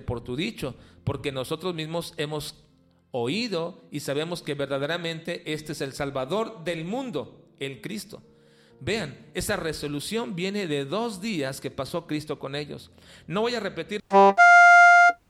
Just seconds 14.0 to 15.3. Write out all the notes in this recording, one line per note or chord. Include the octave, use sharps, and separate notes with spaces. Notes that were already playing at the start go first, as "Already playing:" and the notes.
G3
F5